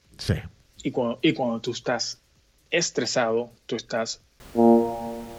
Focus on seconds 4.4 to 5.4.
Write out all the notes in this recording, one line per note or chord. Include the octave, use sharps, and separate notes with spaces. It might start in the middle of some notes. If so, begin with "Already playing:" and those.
A#2